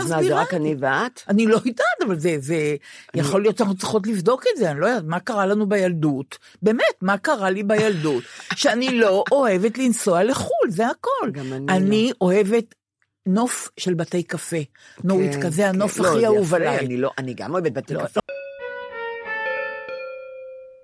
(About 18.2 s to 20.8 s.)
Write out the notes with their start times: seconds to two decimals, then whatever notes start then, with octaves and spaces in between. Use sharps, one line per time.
18.29 C#5
18.60 B4
18.92 A#4
19.24 A4
19.46 C5
19.57 C#5
19.89 C5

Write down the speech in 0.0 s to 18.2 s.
אז מה, זה רק? אני ואת? אני לא יודעת, אבל זה, זה, יכול להיות שאנחנו צריכות לבדוק את זה, אני לא יודעת, מה קרה לנו בילדות? באמת, מה קרה לי בילדות? שאני לא אוהבת לנסוע לחו"ל, זה הכל. גם אני אני אוהבת נוף של בתי קפה. נורית כן, כזה, הנוף כן. לא, הכי זה אהוב עליי. אני לא, אני גם אוהבת בתי לא קפה.